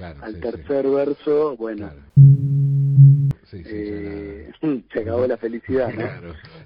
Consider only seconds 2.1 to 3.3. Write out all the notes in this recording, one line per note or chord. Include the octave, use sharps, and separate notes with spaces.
C#3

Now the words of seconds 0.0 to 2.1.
al tercer verso, bueno,